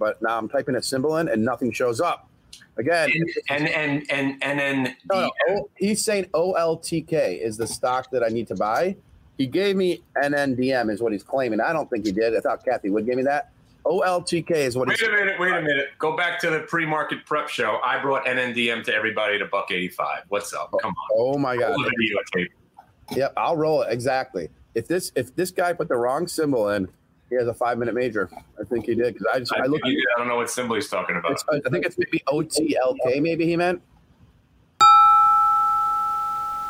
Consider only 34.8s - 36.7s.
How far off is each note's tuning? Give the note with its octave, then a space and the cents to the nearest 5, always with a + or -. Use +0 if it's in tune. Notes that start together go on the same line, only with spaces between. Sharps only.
G#5 +0 E6 +5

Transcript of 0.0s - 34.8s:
But now I'm typing a symbol in, and nothing shows up. Again, And and and and then no, he's saying OLTK is the stock that I need to buy. He gave me NNDM, is what he's claiming. I don't think he did. I thought Kathy would give me that. OLTK is what Wait he's a minute, wait a minute. Go back to the pre-market prep show. I brought NNDM to everybody to buck 85. What's up? Oh, Come on. Oh my god. Roll the videotape. Yep, I'll roll it exactly. If this if this guy put the wrong symbol in, he has a five minute major. I think he did because I just I, I, look. I don't know what symbol he's talking about. I think it's maybe OTLK. Maybe he meant.